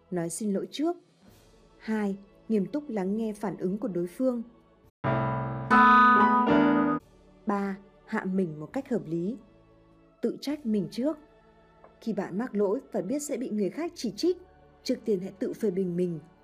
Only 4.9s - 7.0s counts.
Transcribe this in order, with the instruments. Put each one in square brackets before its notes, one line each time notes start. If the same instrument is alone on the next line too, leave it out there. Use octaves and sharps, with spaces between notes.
[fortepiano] C2 A2
[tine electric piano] A3 [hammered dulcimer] B3 [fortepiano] F#5 E6
[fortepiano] G#3 B5
E2 D4 A#4